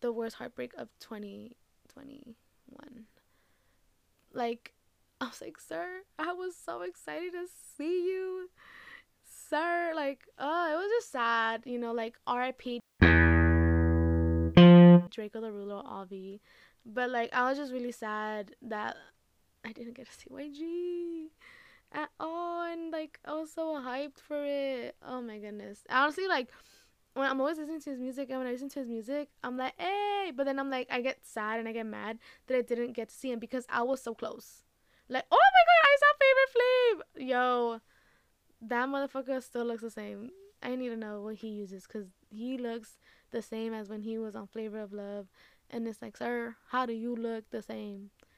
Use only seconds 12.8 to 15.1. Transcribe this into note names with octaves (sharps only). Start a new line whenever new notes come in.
E2
F3